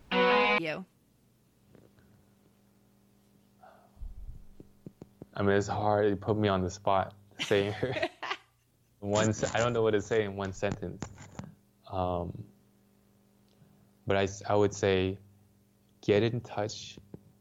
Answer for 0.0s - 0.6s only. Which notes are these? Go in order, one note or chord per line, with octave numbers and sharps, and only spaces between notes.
F#3 B3
G#3